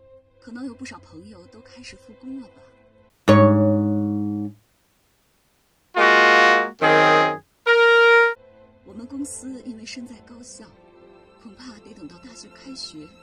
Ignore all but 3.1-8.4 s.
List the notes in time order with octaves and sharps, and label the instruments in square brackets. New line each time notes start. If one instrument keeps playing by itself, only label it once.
[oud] G#2 C#5
[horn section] G#3 A#3 F4 F#4
F#2 D#3 C4 G#4
A#4